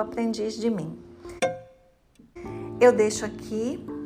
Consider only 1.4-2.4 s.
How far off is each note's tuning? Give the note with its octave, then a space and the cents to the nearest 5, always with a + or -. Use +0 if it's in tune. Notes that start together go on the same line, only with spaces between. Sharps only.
C5 +0 F5 +45